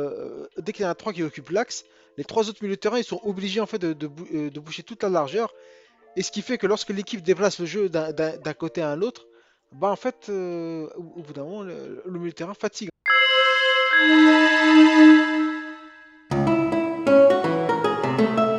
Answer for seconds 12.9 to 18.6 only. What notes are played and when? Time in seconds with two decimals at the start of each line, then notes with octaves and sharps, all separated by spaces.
13.06 C5 E6 G#6 C7
13.91 D#4 A5 B5 G6 G#6
16.31 C#2
16.47 E4
16.72 E4
17.07 C#4
17.30 F#4
17.44 E3
17.69 A#4
17.84 G#4
18.03 C3
18.18 A3
18.37 E5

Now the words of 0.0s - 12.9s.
dès qu'il y en a trois qui occupent l'axe, les trois autres milieux de terrain ils sont obligés en fait de, de bou- euh, de boucher toute la largeur. Et ce qui fait que lorsque l'équipe déplace le jeu d'un- côté à un autre, bah en fait euh, au, au bout d'un moment le, le milieu de terrain fatigue